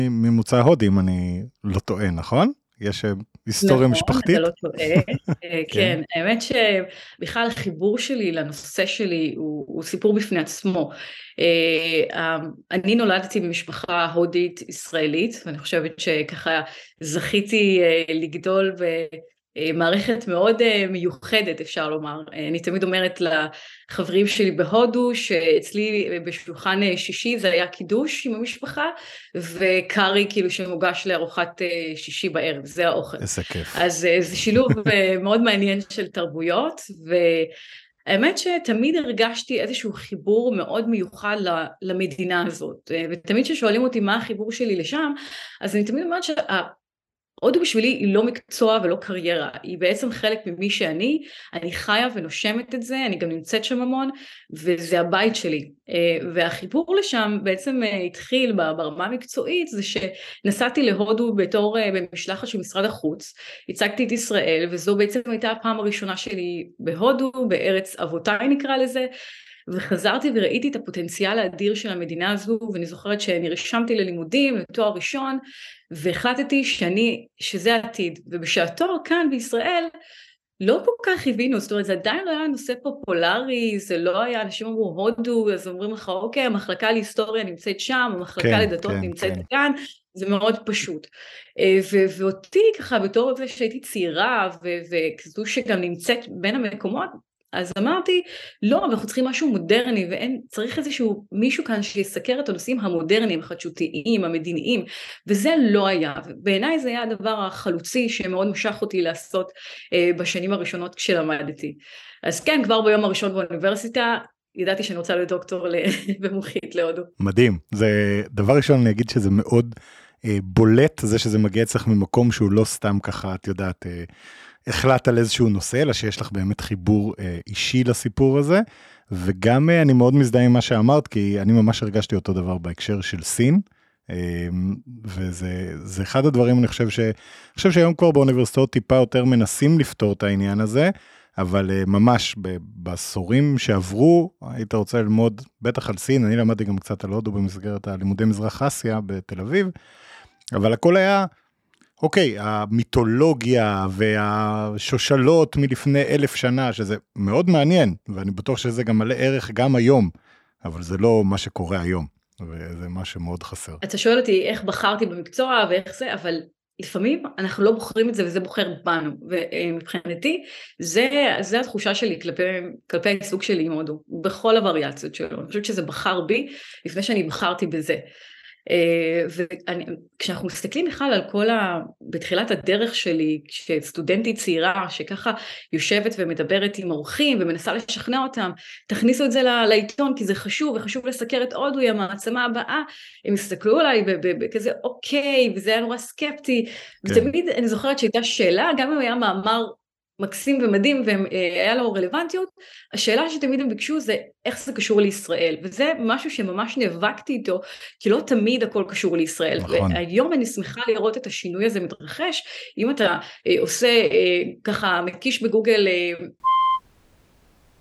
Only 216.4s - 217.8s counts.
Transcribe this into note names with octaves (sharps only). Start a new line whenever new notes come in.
C6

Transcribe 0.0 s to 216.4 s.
ממוצא הודי אם אני לא טועה, נכון? יש אה, היסטוריה נכון, משפחתית? נכון, אתה לא טועה. אה, כן. כן, האמת שבכלל החיבור שלי לנושא שלי הוא, הוא סיפור בפני עצמו. אה, אני נולדתי במשפחה הודית ישראלית, ואני חושבת שככה זכיתי לגדול ב... אה, מערכת מאוד אה, מיוחדת אפשר לומר. אה, אני תמיד אומרת לחברים שלי בהודו שאצלי בשולחן שישי זה היה קידוש עם המשפחה וקארי כאילו שמוגש לארוחת שישי בערב, זה האוכל. איזה כיף. אז זה שילוב מאוד מעניין של תרבויות והאמת שתמיד הרגשתי איזשהו חיבור מאוד מיוחד למדינה הזאת ותמיד כששואלים אותי מה החיבור שלי לשם אז אני תמיד אומרת שה... הודו בשבילי היא לא מקצוע ולא קריירה, היא בעצם חלק ממי שאני, אני חיה ונושמת את זה, אני גם נמצאת שם המון, וזה הבית שלי. אה, והחיבור לשם בעצם אה, התחיל ברמה המקצועית, זה שנסעתי להודו בתור אה, במשלחת של משרד החוץ, הצגתי את ישראל, וזו בעצם הייתה הפעם הראשונה שלי בהודו, בארץ אבותיי נקרא לזה, וחזרתי וראיתי את הפוטנציאל האדיר של המדינה הזו ואני זוכרת שנרשמתי ללימודים לתואר ראשון והחלטתי שאני שזה העתיד ובשעתו כאן בישראל לא כל כך הבינו זאת אומרת זה עדיין לא היה נושא פופולרי זה לא היה אנשים אמרו הודו אז אומרים לך אוקיי המחלקה להיסטוריה נמצאת שם המחלקה כן, לדתות כן, נמצאת כן. כאן זה מאוד פשוט. אה, ואותי ככה בתור זה שהייתי צעירה וכזו שגם נמצאת בין המקומות, אז אמרתי, לא, אנחנו צריכים משהו מודרני, ואין, צריך איזשהו מישהו כאן שיסקר את הנושאים המודרניים, החדשותיים, המדיניים, וזה לא היה. בעיניי זה היה הדבר החלוצי שמאוד משך אותי לעשות אה, בשנים הראשונות כשלמדתי. אז כן, כבר ביום הראשון באוניברסיטה, ידעתי שאני רוצה להיות דוקטור במומחית להודו. מדהים, זה דבר ראשון אני אגיד שזה מאוד בולט, זה שזה מגיע אצלך ממקום שהוא לא סתם ככה, את יודעת, אה, החלטת על איזשהו נושא, אלא שיש לך באמת חיבור אה, אישי לסיפור הזה, וגם אה, אני מאוד מזדהה עם מה שאמרת, כי אני ממש הרגשתי אותו דבר בהקשר של סין. אה, וזה אחד הדברים אני חושב ש... אני חושב שהיום כבר באוניברסיטאות טיפה יותר מנסים לפתור את העניין הזה, אבל ממש בעשורים שעברו היית רוצה ללמוד בטח על סין, אני למדתי גם קצת על הודו במסגרת הלימודי מזרח אסיה בתל אביב, אבל הכל היה אוקיי, המיתולוגיה והשושלות מלפני אלף שנה, שזה מאוד מעניין, ואני בטוח שזה גם מלא ערך גם היום, אבל זה לא מה שקורה היום, וזה מה שמאוד חסר. אתה שואל אותי איך בחרתי במקצוע ואיך זה, אבל לפעמים אנחנו לא בוחרים את זה וזה בוחר בנו, ומבחינתי זה, זה התחושה שלי כלפי, כלפי העיסוק שלי עם הודו, בכל הווריאציות שלו, אני חושבת שזה בחר בי לפני שאני בחרתי בזה. אה, וכשאנחנו מסתכלים בכלל על כל ה... בתחילת הדרך שלי, כשסטודנטית צעירה שככה יושבת ומדברת עם אורחים ומנסה לשכנע אותם, תכניסו את זה לעיתון כי זה חשוב וחשוב לסקר את הודו, היא המעצמה הבאה, הם הסתכלו עליי בכזה אוקיי, וזה היה נורא סקפטי, כן. ותמיד אני זוכרת שהייתה שאלה, גם אם היה מאמר מקסים ומדהים והיה לו רלוונטיות, השאלה שתמיד הם ביקשו זה איך זה קשור לישראל, וזה משהו שממש נאבקתי איתו, כי לא תמיד הכל קשור לישראל, נכון. והיום אני שמחה לראות את השינוי הזה מתרחש, אם אתה אה, עושה אה, ככה מקיש בגוגל אה,